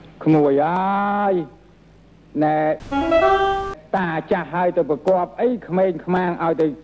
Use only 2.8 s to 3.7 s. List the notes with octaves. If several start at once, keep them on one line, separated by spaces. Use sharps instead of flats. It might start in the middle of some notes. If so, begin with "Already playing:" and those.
C#4
E4
E5
G4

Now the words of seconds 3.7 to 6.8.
តាចាស់ហើយទៅប្រកបអីក្មេងខ្មាងឲ្យទៅ